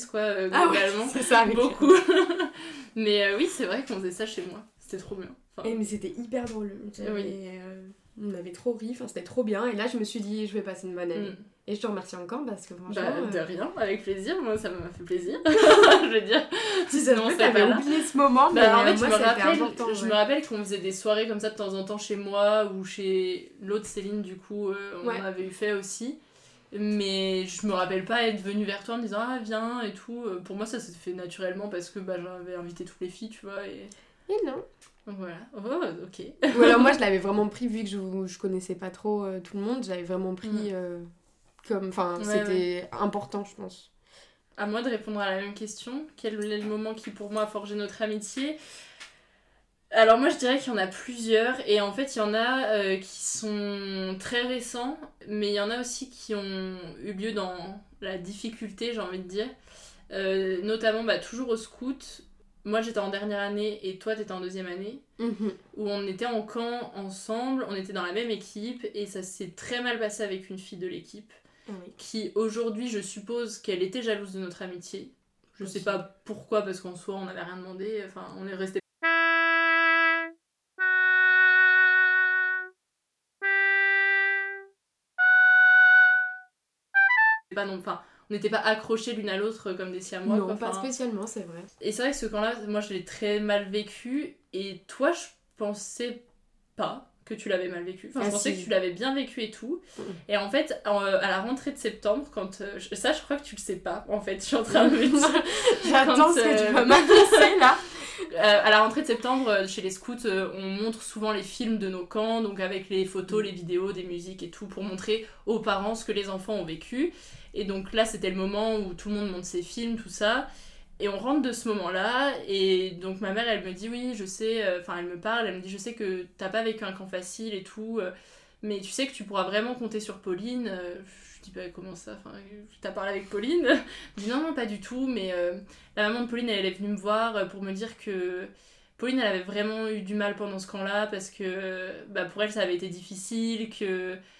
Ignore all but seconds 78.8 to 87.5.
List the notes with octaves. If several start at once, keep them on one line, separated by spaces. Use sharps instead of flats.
E4
F#4
G4
F#5
G5
B5
A5